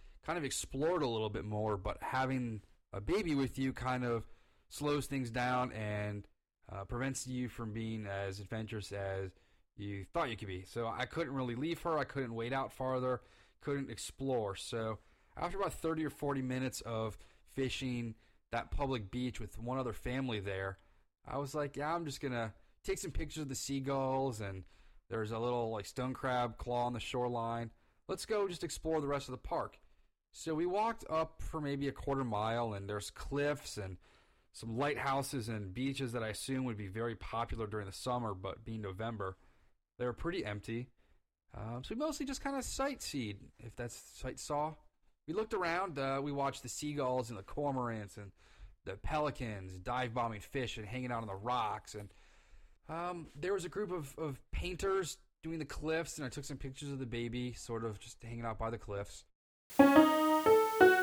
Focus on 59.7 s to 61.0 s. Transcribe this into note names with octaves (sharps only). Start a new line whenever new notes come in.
C#4
D#4
A4
F#4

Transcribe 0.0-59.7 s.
kind of explored a little bit more. But having a baby with you kind of slows things down and uh, prevents you from being as adventurous as you thought you could be. So I couldn't really leave her. I couldn't wait out farther. Couldn't explore. So after about 30 or 40 minutes of fishing that public beach with one other family there, I was like, yeah, I'm just going to take some pictures of the seagulls and there's a little like stone crab claw on the shoreline. Let's go just explore the rest of the park. So we walked up for maybe a quarter mile and there's cliffs and some lighthouses and beaches that I assume would be very popular during the summer, but being November, they were pretty empty. Um, so we mostly just kind of sightseed, if that's sight saw. We looked around. Uh, we watched the seagulls and the cormorants and the pelicans dive bombing fish and hanging out on the rocks. And um, there was a group of, of painters doing the cliffs, and I took some pictures of the baby, sort of just hanging out by the cliffs.